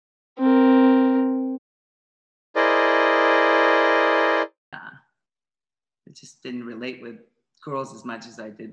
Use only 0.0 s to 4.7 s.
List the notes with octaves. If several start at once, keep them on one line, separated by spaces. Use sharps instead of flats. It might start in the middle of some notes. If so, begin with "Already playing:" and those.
C4 A#4
E4 G#4 A#4 C5 D5 D#5